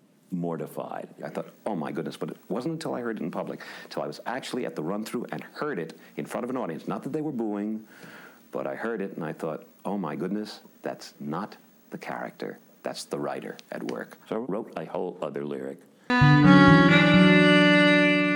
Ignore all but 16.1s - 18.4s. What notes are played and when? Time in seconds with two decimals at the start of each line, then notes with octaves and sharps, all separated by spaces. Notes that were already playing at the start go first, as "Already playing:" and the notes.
Already playing: B3
16.21 D3
16.44 F#3 C#4
16.68 E3
16.91 D4
17.14 F#3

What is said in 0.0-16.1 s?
mortified. I thought, oh my goodness, but it wasn't until I heard it in public, until I was actually at the run through and heard it in front of an audience. Not that they were booing, but I heard it and I thought, oh my goodness, that's not the character, that's the writer at work. So I wrote a whole other lyric